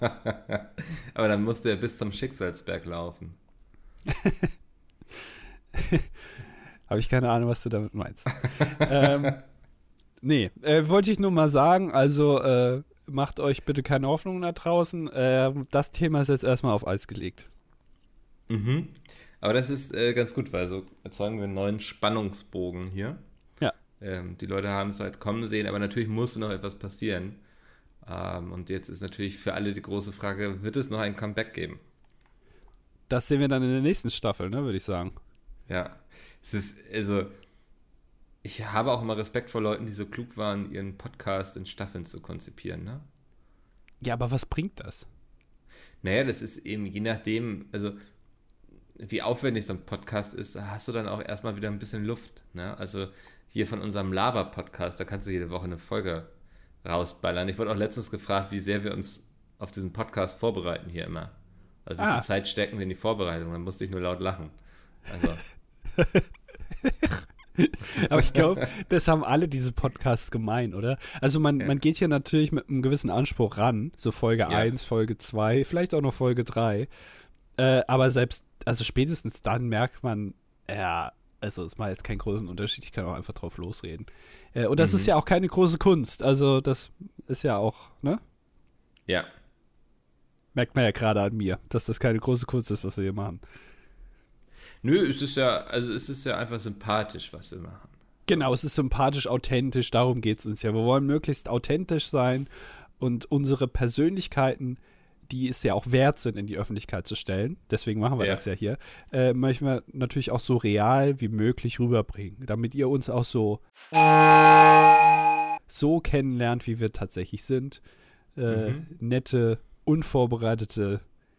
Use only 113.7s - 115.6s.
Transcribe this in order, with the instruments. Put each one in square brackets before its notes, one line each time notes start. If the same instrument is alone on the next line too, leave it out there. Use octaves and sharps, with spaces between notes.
[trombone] D#3 [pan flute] G#5